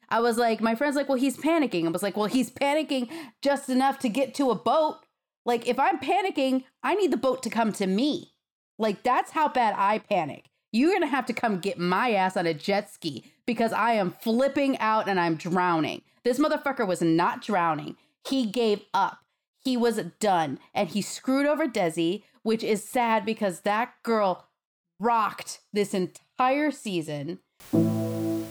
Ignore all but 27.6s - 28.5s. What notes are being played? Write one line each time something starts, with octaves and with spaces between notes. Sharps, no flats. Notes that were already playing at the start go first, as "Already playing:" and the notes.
A2 E3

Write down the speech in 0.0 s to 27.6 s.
I was like, my friend's like, well, he's panicking. I was like, well, he's panicking just enough to get to a boat. Like, if I'm panicking, I need the boat to come to me. Like, that's how bad I panic. You're gonna have to come get my ass on a jet ski because I am flipping out and I'm drowning. This motherfucker was not drowning. He gave up. He was done. And he screwed over Desi, which is sad because that girl rocked this entire season